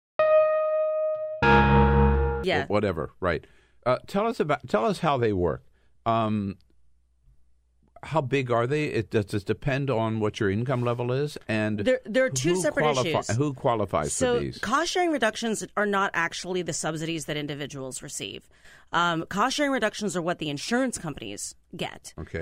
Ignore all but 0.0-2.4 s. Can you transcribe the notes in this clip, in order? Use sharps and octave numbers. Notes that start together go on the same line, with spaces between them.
D#5
C#2 A#4 G#5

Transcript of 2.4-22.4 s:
Yeah. wh- whatever. Right. Uh, tell us about. Tell us how they work. Um, how big are they? It does this depend on what your income level is, and There- there are two separate qualify- issues. Who qualifies so for these? cost sharing reductions are not actually the subsidies that individuals receive. Um, cost sharing reductions are what the insurance companies get Okay.